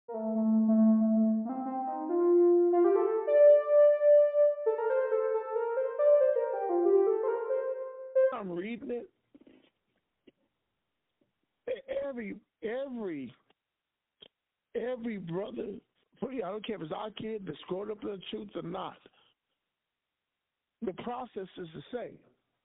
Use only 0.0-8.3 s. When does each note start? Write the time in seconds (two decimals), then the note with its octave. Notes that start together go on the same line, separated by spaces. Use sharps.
0.08 A#3
0.14 A3
0.35 A3
0.68 A3
1.01 A3
1.17 A3
1.45 A#3
1.49 C4
1.66 C4
1.87 D#4
2.09 F4
2.73 F4
2.84 G4
2.96 A4
3.27 D5
4.66 A4
4.78 A#4
4.90 C5
5.12 A4
5.34 A4
5.55 A#4
5.77 C5
5.99 D5
6.21 C5
6.32 C5
6.36 A#4
6.53 G4
6.69 F4
6.85 G4
7.06 A4
7.23 C5
7.28 A#4
7.50 C5
8.15 C5